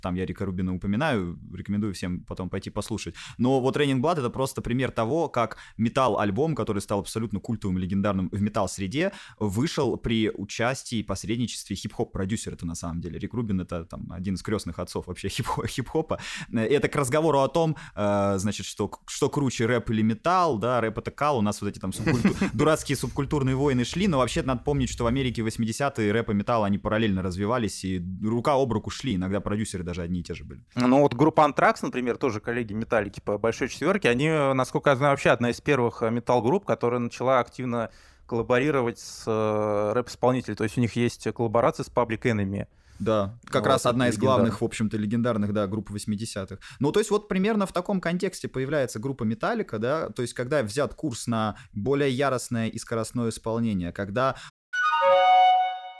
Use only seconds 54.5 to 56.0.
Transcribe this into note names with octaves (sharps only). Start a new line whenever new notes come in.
F#6
D#6
A#5
C#5
F#5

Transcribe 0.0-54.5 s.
Там я Рика Рубина упоминаю, рекомендую всем потом пойти послушать. Но вот Rain in Blood это просто пример того, как металл-альбом, который стал абсолютно культовым и легендарным в металл-среде, вышел при участии и посредничестве хип-хоп-продюсера это на самом деле. Рик Рубин— это там один из крестных отцов вообще хип-хопа. Это к разговору о том, э, значит, что, что круче, рэп или металл, да, рэп— это кал, у нас вот эти там субкультур... дурацкие субкультурные войны шли, но вообще надо помнить, что в Америке 80-е рэп и металл, они параллельно развивались, и рука об руку шли, иногда продюсеры даже одни и те же были. Ну вот группа Anthrax, например, тоже коллеги Металлики по Большой Четверке, они, насколько знаю, вообще одна из первых э, металл-групп, которая начала активно коллаборировать с э, рэп-исполнителями. То есть у них есть коллаборации с Public Enemy. Да, как вот раз одна из главных, в общем-то, легендарных, да, групп 80-х. Ну, то есть вот примерно в таком контексте появляется группа Металлика, да, то есть когда взят курс на более яростное и скоростное исполнение, когда